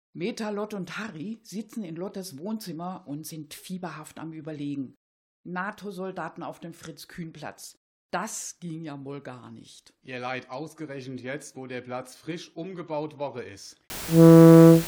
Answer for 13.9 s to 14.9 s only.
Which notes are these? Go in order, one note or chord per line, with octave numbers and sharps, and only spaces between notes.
E3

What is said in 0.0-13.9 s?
Meta, Lot und Harry sitzen in Lottes Wohnzimmer und sind fieberhaft am Überlegen. NATO-Soldaten auf dem Fritz-Kühn-Platz. Das ging ja wohl gar nicht. Ihr leid ausgerechnet jetzt, wo der Platz frisch umgebaut worden ist.